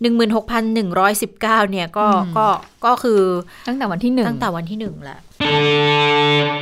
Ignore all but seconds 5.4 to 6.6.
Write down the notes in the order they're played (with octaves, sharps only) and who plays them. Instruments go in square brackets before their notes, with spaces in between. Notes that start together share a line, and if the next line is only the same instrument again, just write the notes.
[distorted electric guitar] D4 A4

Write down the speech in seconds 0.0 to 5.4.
16,119 เนี่ยก็ ก็ก็คือตั้งแต่วันที่หนึ่งตั้งแต่วันที่หนึ่งแหละ